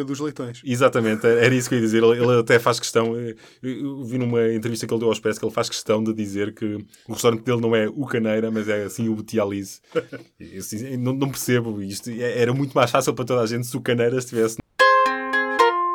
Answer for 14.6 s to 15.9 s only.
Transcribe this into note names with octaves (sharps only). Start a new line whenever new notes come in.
G#4 C5
C4
G#4
F4 A#4